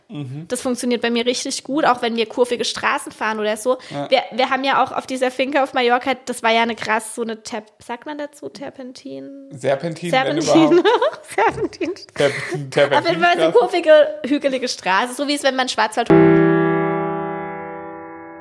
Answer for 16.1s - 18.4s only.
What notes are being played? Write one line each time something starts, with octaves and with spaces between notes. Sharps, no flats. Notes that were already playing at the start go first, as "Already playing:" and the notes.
Already playing: E3 G3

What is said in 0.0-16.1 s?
Mhm. Das funktioniert bei mir richtig gut, auch wenn wir kurvige Straßen fahren oder so. Wir, wir haben ja auch auf dieser Finca auf Mallorca, das war ja eine krass, so eine, Tap, sagt man dazu, Terpentin? Serpentin, Serpentin. Serpentin. Terpentin, Terpentin Auf jeden Fall eine kurvige, hügelige Straße, so wie es, wenn man Schwarzwald